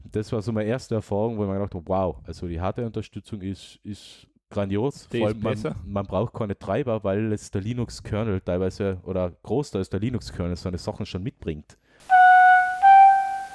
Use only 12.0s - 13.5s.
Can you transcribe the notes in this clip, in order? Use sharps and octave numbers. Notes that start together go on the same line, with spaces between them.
F#5
G5